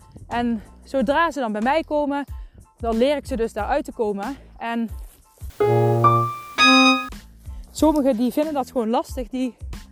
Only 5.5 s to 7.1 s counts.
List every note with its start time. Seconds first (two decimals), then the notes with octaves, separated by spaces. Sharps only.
5.60 A#2 G#4
6.04 D6
6.58 C4 D#6 G#6